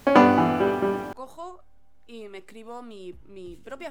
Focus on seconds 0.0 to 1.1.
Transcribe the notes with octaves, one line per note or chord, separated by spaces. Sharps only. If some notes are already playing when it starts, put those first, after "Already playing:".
C#4
G2 B3 D4
E3
G3
G3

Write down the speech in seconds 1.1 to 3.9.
cojo y me escribo mi, mi propia